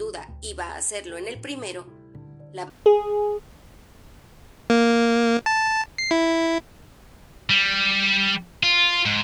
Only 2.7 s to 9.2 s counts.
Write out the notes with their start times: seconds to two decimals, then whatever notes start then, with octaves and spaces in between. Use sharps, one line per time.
2.86 G#4
4.70 A#3
5.46 A5
5.98 C7
6.11 E4
7.50 G3
8.63 F4
9.06 G#2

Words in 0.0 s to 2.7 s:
duda iba a hacerlo en el primero, la